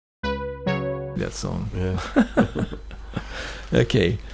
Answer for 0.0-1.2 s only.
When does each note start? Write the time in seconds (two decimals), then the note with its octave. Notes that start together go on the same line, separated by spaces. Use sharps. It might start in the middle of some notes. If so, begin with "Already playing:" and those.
0.23 C#2 B4
0.66 C#3 F#3 C#5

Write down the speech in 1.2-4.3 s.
That song. Yeah. Okay,